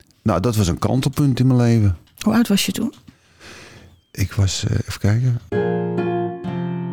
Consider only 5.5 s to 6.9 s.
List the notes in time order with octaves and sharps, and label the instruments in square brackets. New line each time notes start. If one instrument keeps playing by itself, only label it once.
[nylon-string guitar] A#2 F3 F4 G#4
C#4 F4
C3 F3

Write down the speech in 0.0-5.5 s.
Nou, dat was een kantelpunt in mijn leven. Hoe oud was je toen? Ik was, eh, even kijken,